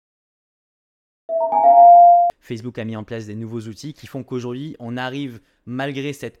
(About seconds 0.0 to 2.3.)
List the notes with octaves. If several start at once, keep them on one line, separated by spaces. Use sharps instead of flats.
E5
A#5
G#5
F5